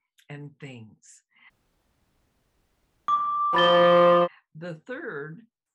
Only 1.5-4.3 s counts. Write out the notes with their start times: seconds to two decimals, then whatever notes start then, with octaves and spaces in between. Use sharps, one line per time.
3.08 D6
3.55 F3 B5 A6 G7